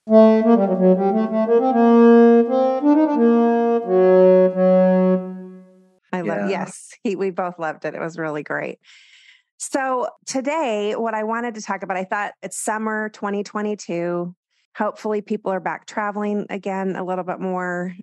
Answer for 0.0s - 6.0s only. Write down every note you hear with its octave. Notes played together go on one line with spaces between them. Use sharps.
A3
A#3
G3
F#3
F#3
G3
A3
A3
A#3
C4
A#3
C4
D4
D#4
D4
A#3
F#3
F#3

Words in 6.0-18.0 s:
I love. Yeah. Yes, he, we both loved it. It was really great. So today, what I wanted to talk about, I thought it's summer 2022. Hopefully, people are back traveling again a little bit more.